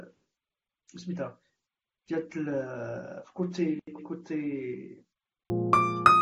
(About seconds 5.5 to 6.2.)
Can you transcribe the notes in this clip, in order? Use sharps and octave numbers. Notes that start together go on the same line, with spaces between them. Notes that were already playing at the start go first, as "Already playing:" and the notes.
Already playing: A#2 F3 G#3
D6
D#6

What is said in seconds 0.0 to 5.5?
سميتها ديال في كوتي كوتي